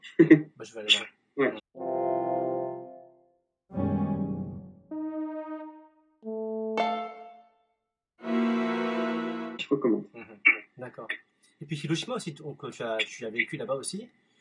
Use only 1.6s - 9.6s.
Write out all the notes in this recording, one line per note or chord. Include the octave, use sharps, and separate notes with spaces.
C2 C3 E3 F3 F4
F#2 B2 D#3 G3 G#3 C#4
F#1
D#4
A3
A4 F5
F3 A#3 E4 F#4 B4 E5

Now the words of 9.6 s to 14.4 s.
je recommande. Mhm. D'accord. Et puis Hiroshima aussi, donc, tu, as, tu as vécu là-bas aussi?